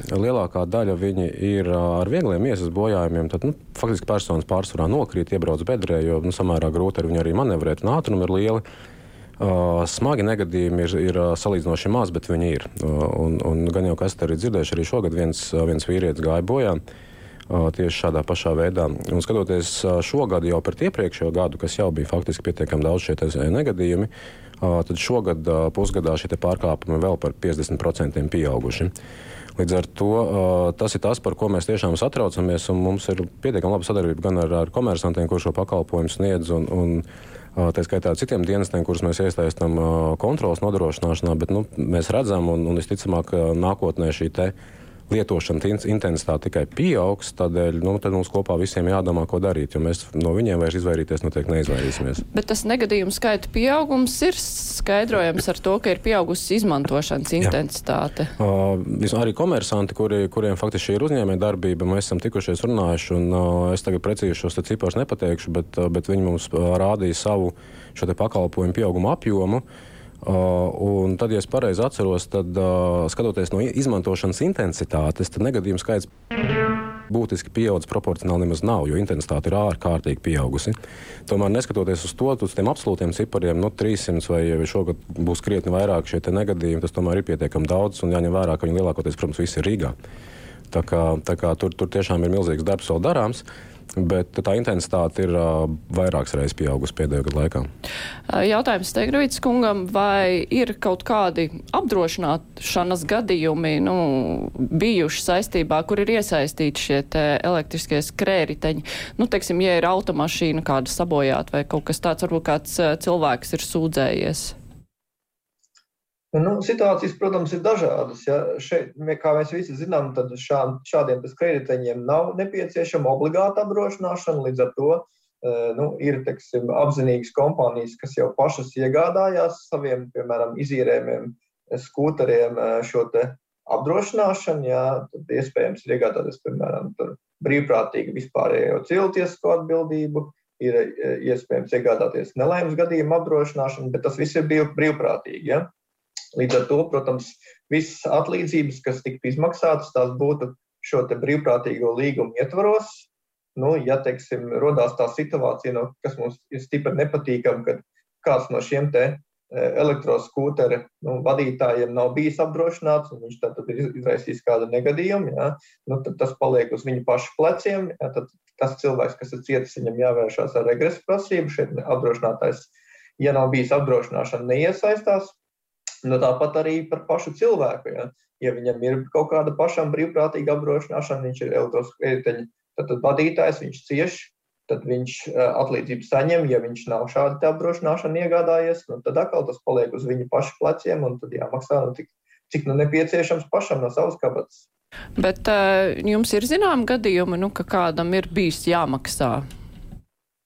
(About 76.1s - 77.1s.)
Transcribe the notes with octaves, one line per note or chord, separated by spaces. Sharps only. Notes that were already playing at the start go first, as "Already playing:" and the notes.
A#3
G#3
C3
A3